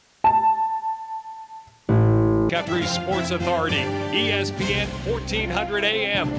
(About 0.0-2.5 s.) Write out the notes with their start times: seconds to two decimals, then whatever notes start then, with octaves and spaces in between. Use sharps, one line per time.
0.24 A5
1.89 A1